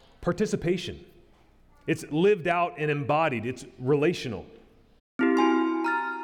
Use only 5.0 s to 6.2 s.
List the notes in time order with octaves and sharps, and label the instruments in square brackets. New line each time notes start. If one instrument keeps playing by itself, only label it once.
[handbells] C4 E4 G4
E4 F#4 G#5 C6
A#5 F6 A6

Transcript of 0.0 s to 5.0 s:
participation. It's lived out and embodied, it's relational.